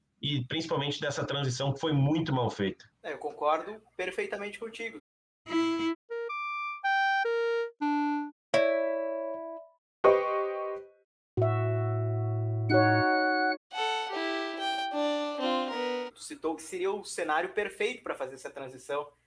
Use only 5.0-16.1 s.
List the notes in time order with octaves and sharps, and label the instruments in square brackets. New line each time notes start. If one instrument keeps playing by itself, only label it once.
[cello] E4
[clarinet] A#4
D6
G5
A#4
D4
[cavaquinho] E4 [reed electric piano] C#5 [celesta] D5 E5
[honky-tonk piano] G4 B4 C5 D#5 C#6
[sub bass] A2 [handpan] F#4 E5
[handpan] D#4 F#4 C#5 [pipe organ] F#5 F#6
[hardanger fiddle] A4 F#5
E4 G4
G5
D4 D5
C4 F4
B3 A#4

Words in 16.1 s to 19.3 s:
Tu citou que seria o cenário perfeito para fazer essa transição,